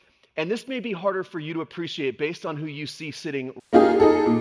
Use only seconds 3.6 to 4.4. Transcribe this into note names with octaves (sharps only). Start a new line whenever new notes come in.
A#3 D#4 F4 G4 G#4
D#4 G#4 A4
A#2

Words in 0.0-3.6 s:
and this may be harder for you to appreciate based on who you see sitting